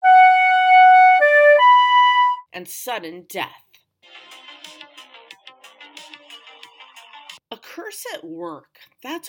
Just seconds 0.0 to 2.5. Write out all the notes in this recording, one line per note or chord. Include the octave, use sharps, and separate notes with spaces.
F#5
D5
B5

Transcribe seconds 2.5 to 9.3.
and sudden death. A curse at work. That's